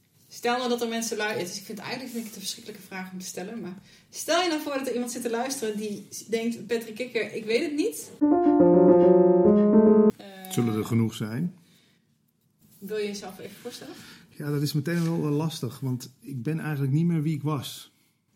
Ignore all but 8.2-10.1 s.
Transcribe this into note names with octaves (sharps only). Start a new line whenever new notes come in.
D4
F4
D4
F3
F#3
F3
F#3
G#3
A3
G#3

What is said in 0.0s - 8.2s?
Stel nou dat er mensen luisteren. Dus ik vind eigenlijk vind ik het een verschrikkelijke vraag om te stellen. Maar stel je nou voor dat er iemand zit te luisteren die denkt: Patrick Kikker, ik weet het niet.